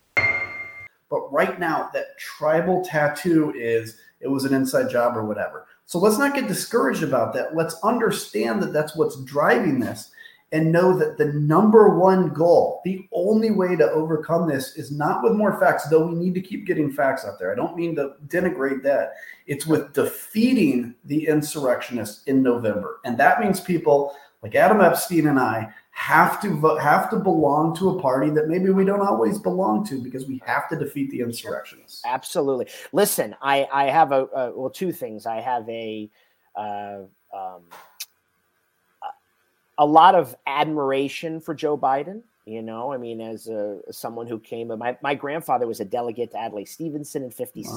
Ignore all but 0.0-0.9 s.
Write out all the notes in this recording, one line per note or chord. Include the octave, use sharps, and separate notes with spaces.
C7